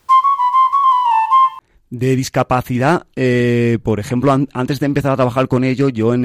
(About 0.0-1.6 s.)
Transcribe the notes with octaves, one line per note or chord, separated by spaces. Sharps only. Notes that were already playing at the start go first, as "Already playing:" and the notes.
C6
C#6
B5
C6
C#6
C6
B5
A#5
A5
C6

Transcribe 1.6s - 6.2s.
De discapacidad, eh, por ejemplo, an antes de empezar a trabajar con ello, yo en,